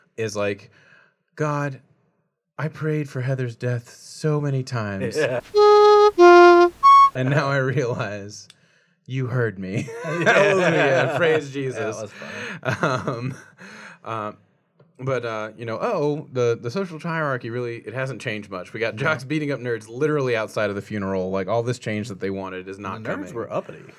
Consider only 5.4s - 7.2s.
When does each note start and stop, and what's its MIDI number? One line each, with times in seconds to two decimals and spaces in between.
5.54 6.08 68
6.17 6.64 65
6.83 7.05 85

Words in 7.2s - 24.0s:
and now I realize you heard me. Hallelujah. Praise Jesus. that was funny. Um, um, but uh, you know, oh, the the social hierarchy really it hasn't changed much. We got jocks beating up nerds literally outside of the funeral. Like all this change that they wanted is not The not nerds were uppity.